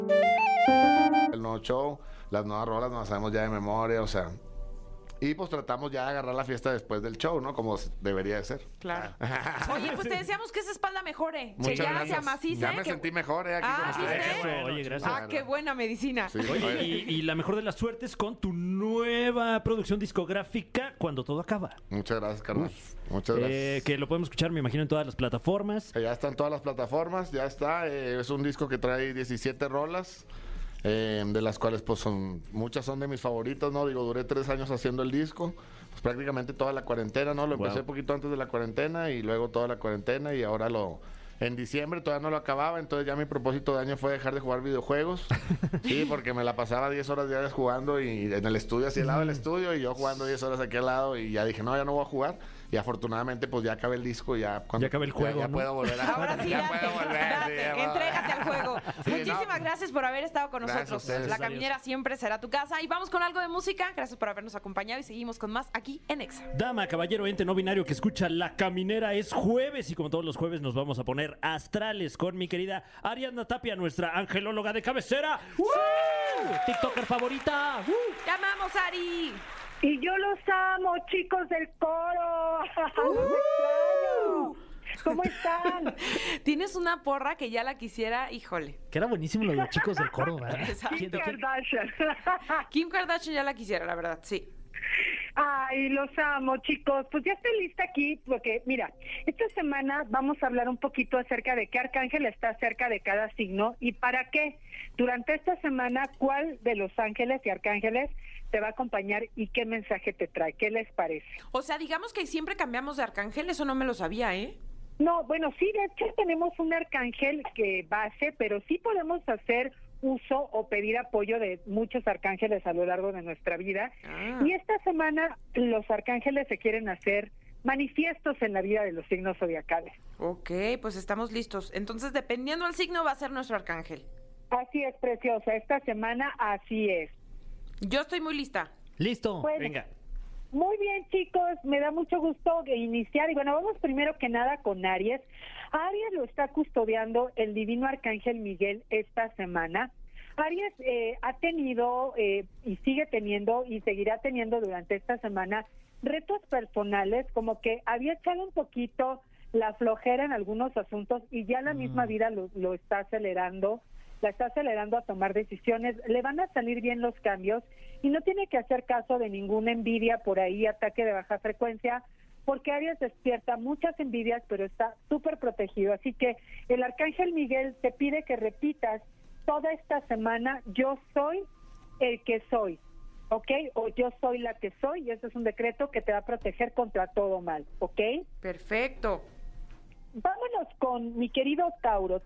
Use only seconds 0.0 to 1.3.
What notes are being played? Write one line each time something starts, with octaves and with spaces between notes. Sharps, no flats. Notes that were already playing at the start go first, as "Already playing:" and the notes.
Already playing: G3 A3
D5
F5
A5
G5
F5
C4 G5
D4
D#4
G5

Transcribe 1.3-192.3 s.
el nuevo show. Las nuevas rolas nos las sabemos ya de memoria, o sea. Y pues tratamos ya de agarrar la fiesta después del show, ¿no? Como debería de ser. Claro. Oye, pues te deseamos que esa espalda mejore. Muchas que ya gracias. se amacice. Ya me que- sentí mejor, ¿eh? Aquí Ah, con ustedes. Eso, oye, gracias. Ah, qué buena medicina. Sí, Oye, oye. y, y la mejor de las suertes con tu nueva producción discográfica cuando todo acaba. Muchas gracias, carnal. Muchas gracias. Eh, que lo podemos escuchar, me imagino, en todas las plataformas. Eh, Ya están todas las plataformas, ya está. eh, es un disco que trae 17 rolas, eh, de las cuales pues son muchas son de mis favoritas, ¿no? Digo, duré tres años haciendo el disco, pues prácticamente toda la cuarentena, ¿no? Lo Wow. empecé un poquito antes de la cuarentena y luego toda la cuarentena y ahora lo... En diciembre todavía no lo acababa, entonces ya mi propósito de año fue dejar de jugar videojuegos. Sí, porque me la pasaba 10 horas diarias jugando y en el estudio, así al lado del estudio, y yo jugando 10 horas aquí al lado y ya dije, no, ya no voy a jugar. Y afortunadamente pues ya acabé el disco y ya... cuando- Ya acabé el juego, Ya, ¿no? puedo volver a Ahora sí, ya date, puedo volver. date, sí, ya puedo- entrégate al juego. Sí, Muchísimas no. gracias por haber estado con Gracias nosotros. La caminera siempre será tu casa. Y vamos con algo de música. Gracias por habernos acompañado y seguimos con más aquí en Exa. Dama, caballero, ente no binario que escucha La Caminera es jueves y como todos los jueves nos vamos a poner astrales con mi querida Ariadna Tapia, nuestra angelóloga de cabecera. ¡Sí! TikToker favorita. ¡Uh! ¡Te amamos, Ari! Y yo los amo, chicos del coro. ¿Cómo están? Tienes una porra que ya la quisiera, híjole. Que era buenísimo lo de los chicos del coro, ¿verdad? Exacto. ¿Quién- de quién? Kardashian. Kim Kardashian ya la quisiera, la verdad, sí. Ay, los amo, chicos. Pues ya estoy lista aquí porque, mira, esta semana vamos a hablar un poquito acerca de qué arcángel está cerca de cada signo y para qué. Durante esta semana, ¿cuál de los ángeles y arcángeles te va a acompañar y qué mensaje te trae? ¿Qué les parece? O sea, digamos que siempre cambiamos de arcángel, eso no me lo sabía, ¿eh? No, bueno, sí, de hecho tenemos un arcángel que base, pero sí podemos hacer uso o pedir apoyo de muchos arcángeles a lo largo de nuestra vida. Ah. Y esta semana los arcángeles se quieren hacer manifiestos en la vida de los signos zodiacales. Ok, pues estamos listos. Entonces, dependiendo del signo, va a ser nuestro arcángel. Así es, preciosa. Esta semana así es. Yo estoy muy lista. Listo. Bueno, Venga. Muy bien, chicos, me da mucho gusto iniciar. Y bueno, vamos primero que nada con Aries. Aries lo está custodiando el divino arcángel Miguel esta semana. Aries eh, ha tenido eh, y sigue teniendo y seguirá teniendo durante esta semana retos personales, como que había echado un poquito la flojera en algunos asuntos y ya la misma vida lo, lo está acelerando la está acelerando a tomar decisiones, le van a salir bien los cambios y no tiene que hacer caso de ninguna envidia por ahí, ataque de baja frecuencia, porque Aries despierta muchas envidias, pero está súper protegido. Así que el arcángel Miguel te pide que repitas toda esta semana, yo soy el que soy, ¿ok? O yo soy la que soy, y ese es un decreto que te va a proteger contra todo mal, ¿ok? Perfecto. Vámonos con mi querido Tauro.